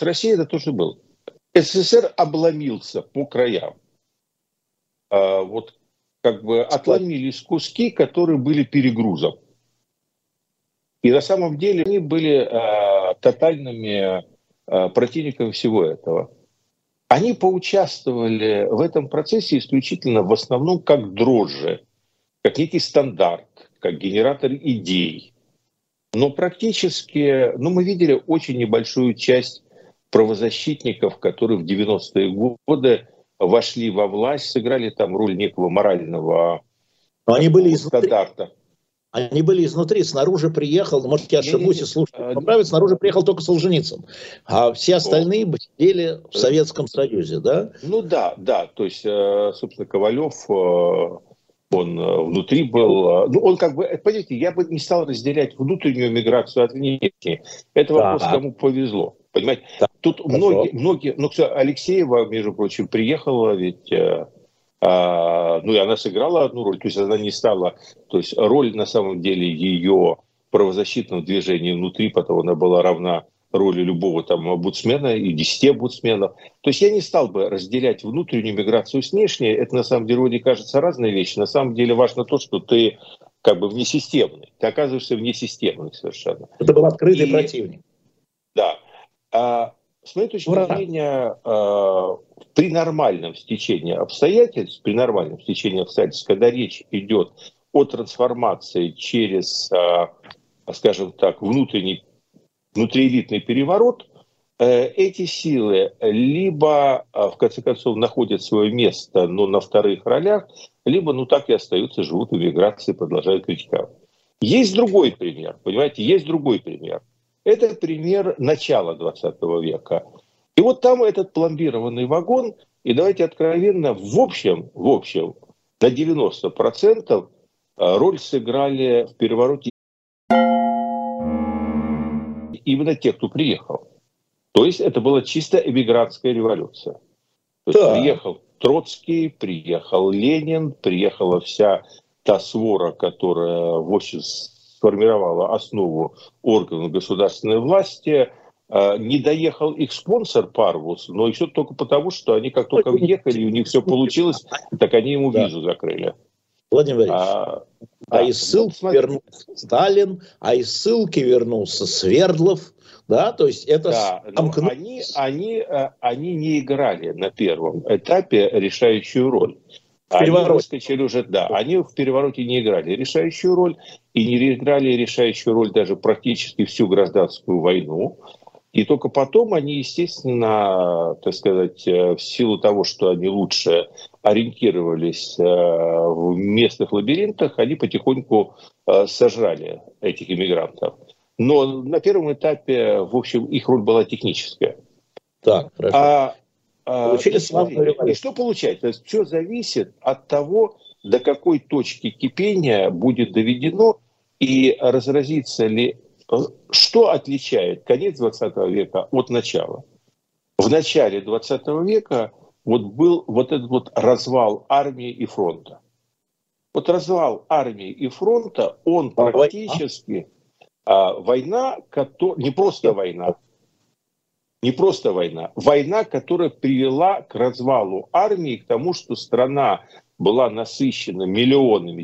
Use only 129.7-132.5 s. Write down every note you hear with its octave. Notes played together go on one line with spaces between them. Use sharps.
A#3 C5 F5 G#5
D#2 A3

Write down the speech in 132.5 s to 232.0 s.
именно те, кто приехал. То есть это была чисто эмигрантская революция. То да. приехал Троцкий, приехал Ленин, приехала вся та свора, которая в общем сформировала основу органов государственной власти– не доехал их спонсор Парвус, но еще только потому, что они как только въехали, у них все получилось, так они ему визу закрыли. Владимир Владимирович, а, а да, из ссылки вот, вернулся Сталин, а из ссылки вернулся Свердлов, Да, то есть это да, они, они, э, они не играли на первом этапе решающую роль. Они выскочили уже, да, они в перевороте не играли решающую роль и не играли решающую роль даже практически всю гражданскую войну. И только потом они, естественно, так сказать, э, в силу того, что они лучше ориентировались э, в местных лабиринтах, они потихоньку э, сожрали этих иммигрантов. Но на первом этапе, в общем, их роль была техническая. Так, хорошо. А, а, и, смотри, и что получается? Есть все зависит от того, до какой точки кипения будет доведено и разразится ли что отличает конец 20 века от начала? В начале 20 века вот был вот этот вот развал армии и фронта. Вот развал армии и фронта, он практически а, война, не просто война, не просто война, война, которая привела к развалу армии, к тому, что страна была насыщена миллионами